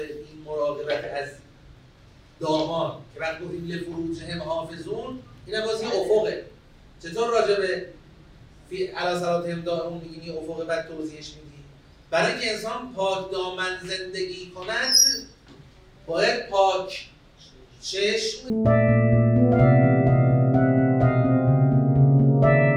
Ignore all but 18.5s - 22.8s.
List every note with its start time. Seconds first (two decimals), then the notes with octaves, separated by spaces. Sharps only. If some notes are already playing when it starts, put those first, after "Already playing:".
Already playing: A3
18.65 A#2 D5 E5
18.88 A#2
19.12 A#2
19.36 B3
19.52 F5
19.59 C3 D5 E5
19.83 E3
20.07 C3 D#5 F5
20.30 C3
20.54 C4 E5 F#5
20.78 C4
21.00 B2 D#5 F5
21.25 C4
21.48 C#3
21.72 A#3
21.95 C#3
22.19 A#3
22.42 D#3 D5 E5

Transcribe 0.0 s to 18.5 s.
این مراقبت از دامان که بعد گفتیم لفروج هم حافظون این باز یه افقه. چطور راجع به فی علا هم اون میگین افق بعد توضیحش میدی. برای اینکه انسان پاک دامن زندگی کند باید پاک چشم